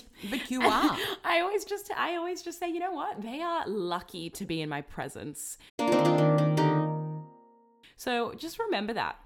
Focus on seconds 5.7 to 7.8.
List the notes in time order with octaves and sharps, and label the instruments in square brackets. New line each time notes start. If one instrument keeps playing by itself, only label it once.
[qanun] A#3 D4
C4 D#4 F4
D#3
D4 F4
D#3
D#3
D3 D#4 G4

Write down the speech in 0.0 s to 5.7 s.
But you are. I always just I always just say, you know what? They are lucky to be in my presence.